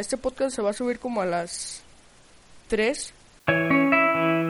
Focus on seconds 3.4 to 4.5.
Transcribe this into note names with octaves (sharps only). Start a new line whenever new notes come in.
E3 C#5
C#4 C#5
E4 E5
E3